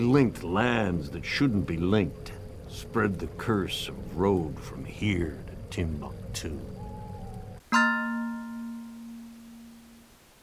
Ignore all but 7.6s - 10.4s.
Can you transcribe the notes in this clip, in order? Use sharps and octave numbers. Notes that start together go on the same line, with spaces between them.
A#3 A#5 C6 F6 A6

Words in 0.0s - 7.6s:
linked lands that shouldn't be linked, spread the curse of road from here to Timbuktu.